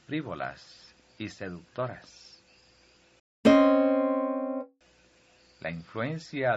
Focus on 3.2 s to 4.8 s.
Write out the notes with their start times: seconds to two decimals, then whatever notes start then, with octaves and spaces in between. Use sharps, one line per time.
3.45 C4 C#4 C5 D#5